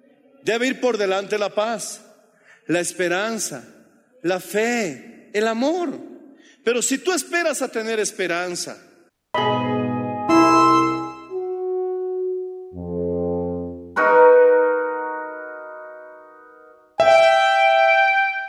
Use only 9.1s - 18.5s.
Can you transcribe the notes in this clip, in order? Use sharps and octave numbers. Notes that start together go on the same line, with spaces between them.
G#2 B2 G#4 D#5 B5
C2 E4 C6 E6
F#4
F2
D#4 F#4 A#4 B4
E5 G5